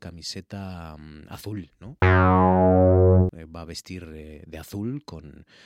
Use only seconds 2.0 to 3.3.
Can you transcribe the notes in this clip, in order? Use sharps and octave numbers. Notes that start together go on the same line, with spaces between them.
F#2